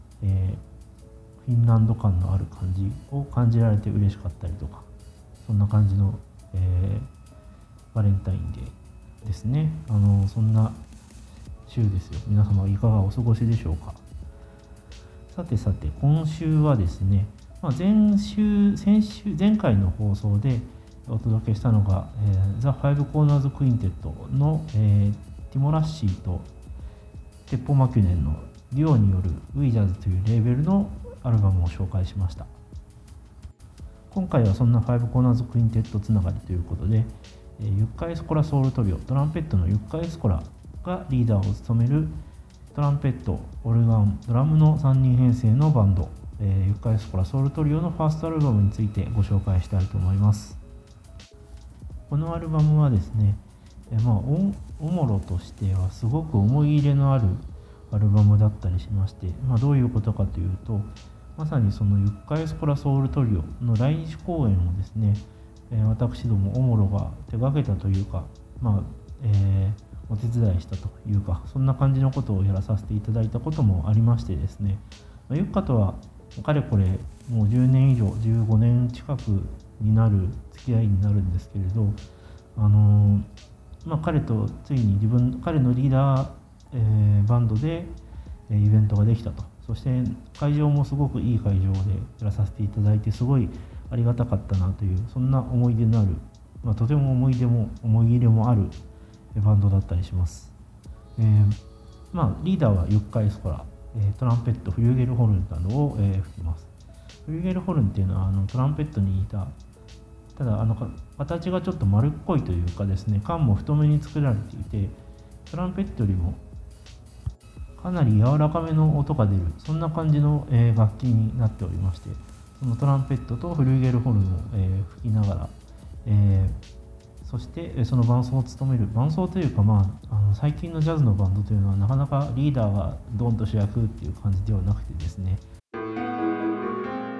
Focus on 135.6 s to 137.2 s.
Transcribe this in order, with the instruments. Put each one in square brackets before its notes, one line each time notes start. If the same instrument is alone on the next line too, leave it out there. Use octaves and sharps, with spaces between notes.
[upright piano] A2 [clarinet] F4
[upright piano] B3
[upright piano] G#3 [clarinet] E4
[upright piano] G#3 [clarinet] E4
[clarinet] F4
[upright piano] A#2 [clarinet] F#4
[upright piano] C4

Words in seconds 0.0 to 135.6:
えーフィンランド感のある感じを感じられて嬉しかったりとかそんな感じの、えーバレンタインデーですね。あのそんな週ですよ。皆様いかがお過ごしでしょうか。さてさて今週はですね、まあ、前週先週前回の放送でお届けしたのが、えー、ザ・ファイブ・コーナーズ・クインテットの、えーティモ・ラッシーとテッポ・マキネンの デュオによる We Jazz というレーベルの アルバムを紹介しました。今回はそんなファイブコーナーズクインテットつながりということで、えユッカ・エスコラソウルトリオトランペットのユッカ・エスコラがリーダーを務める トランペットオルガンドラムの3人編成のバンド、えユッカ・エスコラソウルトリオのファーストアルバムについてご紹介したいと思います。このアルバムはですね、えまあ、おおもろとしてはすごく思い入れのあるアルバムだったりしまして、まあ、どういうことかというとまさにそのユッカ・エスコラソウルトリオの来日公演をですね、えー私どもおもろが手掛けたというか、まあえーお手伝いしたというかそんな感じのことをやらさせていただいたこともありましてですね、まあユッカとはかれこれ もう10年以上15年近く になる付き合いになるんですけれどあのーまあ、彼とついに自分彼のリーダー、えーバンドでイベントができたと。そして会場もすごくいい会場でやらさせていただいてすごいありがたかったなというそんな思い出のある、まあ、とても思い出も思い入れもあるえバンドだったりします、えーまあ、リーダーはユッカ・エスコラ、えートランペットフリューゲルホルンなどを、えー吹きます。フリューゲルホルンっていうのはあのトランペットにいたただあの形がちょっと丸っこいというかですね管も太めに作られていてトランペットよりもかなり柔らかめの音が出るそんな感じの、えー楽器になっておりましてそのトランペットとフルーゲルホルンを、えー吹きながら、えーそしてその伴奏を務める伴奏というか、まあ、あの最近のジャズのバンドというのはなかなかリーダーがドンと主役っていう感じではなくてですね